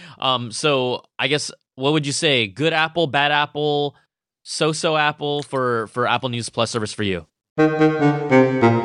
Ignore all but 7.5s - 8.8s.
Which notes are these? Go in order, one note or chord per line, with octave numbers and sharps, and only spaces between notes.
D#3
D#3
D3
C3
A#2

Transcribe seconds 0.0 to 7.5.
um, so I guess what would you say? Good Apple, bad Apple so-so Apple for for Apple News Plus service for you?